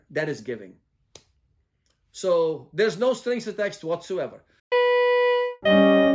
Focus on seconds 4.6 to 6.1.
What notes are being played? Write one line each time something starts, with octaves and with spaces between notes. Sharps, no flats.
B4
G3 C#4 D#5